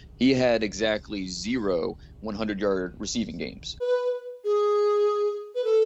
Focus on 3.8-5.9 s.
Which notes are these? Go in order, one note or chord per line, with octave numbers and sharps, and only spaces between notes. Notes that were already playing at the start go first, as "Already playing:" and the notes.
Already playing: B4
G#4
B4
A4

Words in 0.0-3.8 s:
He had exactly zero 100 yard receiving games.